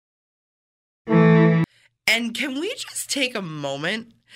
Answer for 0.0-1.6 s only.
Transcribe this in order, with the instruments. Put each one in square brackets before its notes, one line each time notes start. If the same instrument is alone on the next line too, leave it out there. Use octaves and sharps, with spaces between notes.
[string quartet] E3 [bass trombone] A3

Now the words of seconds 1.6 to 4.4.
And can we just take a moment